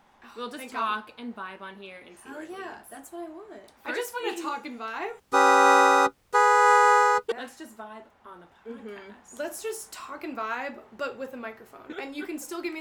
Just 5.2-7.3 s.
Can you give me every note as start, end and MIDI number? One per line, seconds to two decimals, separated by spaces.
5.33 6.06 61
5.33 6.06 67
5.33 6.06 71
5.33 6.06 87
6.34 7.17 68
6.34 7.17 71